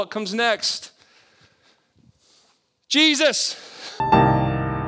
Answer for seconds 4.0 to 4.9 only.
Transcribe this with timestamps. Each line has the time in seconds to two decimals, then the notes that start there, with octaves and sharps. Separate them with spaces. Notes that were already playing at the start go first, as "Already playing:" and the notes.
Already playing: C2 C3 D#3 A5
4.12 C2 C3 D#3 G3 A#3 A5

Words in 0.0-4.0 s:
What comes next? Jesus.